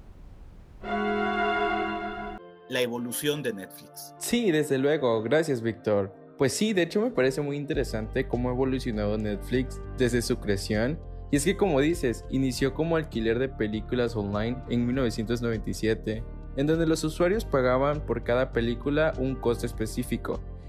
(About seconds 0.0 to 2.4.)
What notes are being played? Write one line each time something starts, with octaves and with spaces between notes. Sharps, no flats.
G#3 E4 F#4 F5